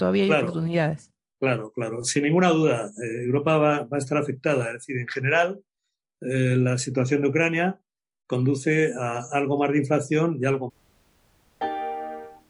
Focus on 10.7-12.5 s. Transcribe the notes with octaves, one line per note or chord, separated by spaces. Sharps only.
A#3 D#4 G4 G5 A5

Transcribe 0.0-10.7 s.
todavía hay oportunidades? Claro, claro. Sin ninguna duda, eh, Europa va, a estar afectada. Es decir, en general, eh, la situación de Ucrania conduce a algo más de inflación y algo